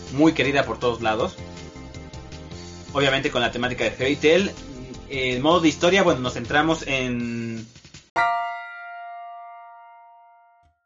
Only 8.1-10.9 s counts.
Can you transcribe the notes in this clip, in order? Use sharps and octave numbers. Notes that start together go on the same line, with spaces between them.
F5 A#5 D6 F6 B6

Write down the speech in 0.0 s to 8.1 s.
muy querida por todos lados. Obviamente con la temática de Fairy Tail. En modo de historia, bueno, nos centramos en,